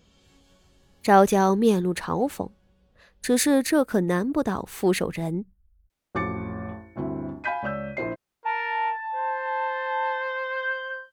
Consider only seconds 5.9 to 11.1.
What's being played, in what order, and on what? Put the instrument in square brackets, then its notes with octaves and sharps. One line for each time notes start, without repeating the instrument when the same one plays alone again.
[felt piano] A1 F2 F#4 D6 A6 C#7
G1 D2 C4 E4
F5 G#5 B5 G6 B6 D#7
C#2 C#5 D5 E6 G6
A#1 E4 C5 C7
[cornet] A#4 [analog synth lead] A5
[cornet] C5
[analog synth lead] G6